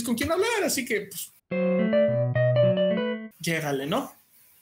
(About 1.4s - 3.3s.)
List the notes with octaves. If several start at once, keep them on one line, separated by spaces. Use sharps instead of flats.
F#3 C5
A3
D5
B2
B2 D#5
D5
F#3
D5
A3
B4